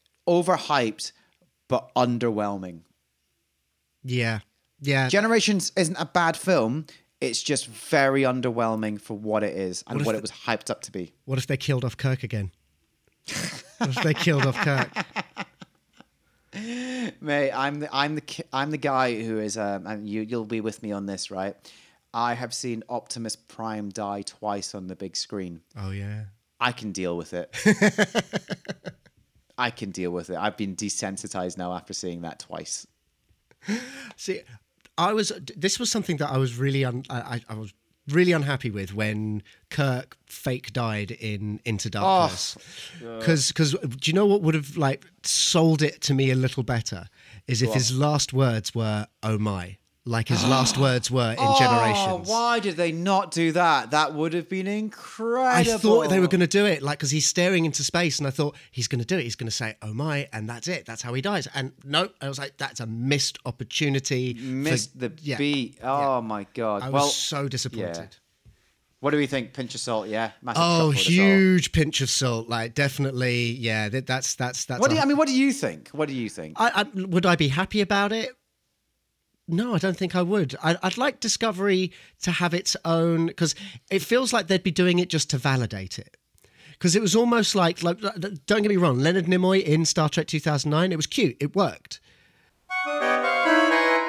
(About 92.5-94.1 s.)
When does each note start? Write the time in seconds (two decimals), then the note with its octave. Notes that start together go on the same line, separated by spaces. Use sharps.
92.70 F#5 C#6
92.86 D4 D#6
93.01 B3 G4 C#5 D#5 F#5 G5
93.23 C5 F5 C#6
93.45 D#4 E4 C#5 B5
93.70 E4 B4 G#5 A#5 C6 C#6